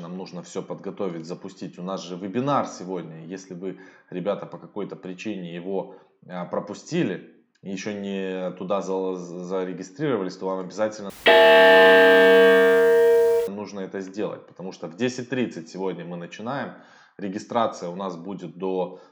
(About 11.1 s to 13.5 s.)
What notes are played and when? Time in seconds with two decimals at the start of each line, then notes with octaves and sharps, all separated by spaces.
11.27 A#4 E5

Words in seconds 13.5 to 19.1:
нужно это сделать. Потому что в 10.30 сегодня мы начинаем. Регистрация у нас будет до